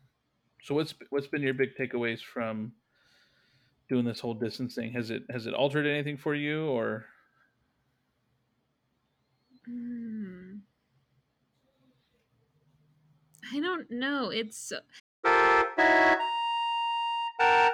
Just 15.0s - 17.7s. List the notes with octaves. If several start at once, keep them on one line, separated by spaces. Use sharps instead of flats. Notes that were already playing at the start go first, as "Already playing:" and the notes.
F4 G4 A4 A#4 C5
D#4 E4 F#4 C#5 E5
A#5
A#4 F#5 G5 A5 A#5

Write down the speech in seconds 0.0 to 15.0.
so what's what's been your big takeaways from doing this whole distance thing has it has it altered anything for you or Hmm. I don't know. It's